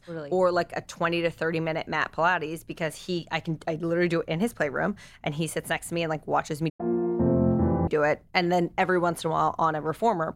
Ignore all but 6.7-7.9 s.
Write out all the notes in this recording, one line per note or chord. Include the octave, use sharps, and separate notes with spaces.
F3 A#3 F4
F2 C3 F3 A3 C4
F2 E3 G3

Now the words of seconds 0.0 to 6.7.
Totally. Or like a 20 to 30 minute mat Pilates because he I can I literally do it in his playroom and he sits next to me and like watches me